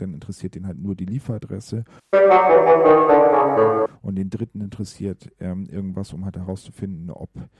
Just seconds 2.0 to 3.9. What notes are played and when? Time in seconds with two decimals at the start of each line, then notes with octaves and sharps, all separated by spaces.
2.13 G3
2.30 F#3
2.49 E3
2.66 E3
2.84 D#3
3.08 D3
3.32 C#3
3.56 A2